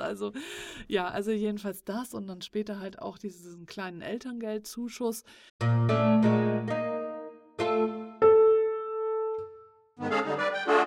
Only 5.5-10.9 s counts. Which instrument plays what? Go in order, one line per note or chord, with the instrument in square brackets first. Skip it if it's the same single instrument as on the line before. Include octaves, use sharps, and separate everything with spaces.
[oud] A#2
A3 C#4 D4
A#2 G#3 F#4
A#3 D#4
A3 F4 A4
[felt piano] A4
[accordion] G#2 D#3 B3
G#3 C#4 G#4 A4 F5
D3 G3 D#4
G3 B4 D5
G5
A3 D4 F4 F#4 G#4 A4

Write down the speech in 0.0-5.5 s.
Also ja, also jedenfalls das und dann später halt auch diesen kleinen Elterngeldzuschuss